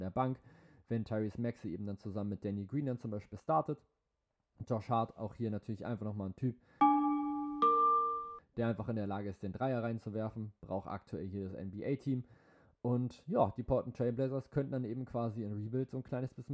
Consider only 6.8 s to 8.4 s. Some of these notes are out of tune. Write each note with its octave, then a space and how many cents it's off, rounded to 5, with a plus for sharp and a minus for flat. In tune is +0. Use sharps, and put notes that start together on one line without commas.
D4 +0 G#5 +0 D6 +0
A#4 -15 D6 +15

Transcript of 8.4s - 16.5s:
der einfach in der Lage ist, den Dreier reinzuwerfen, braucht aktuell hier das NBA-Team und ja, die Portland Trailblazers könnten dann eben quasi in Rebuild so ein kleines bisschen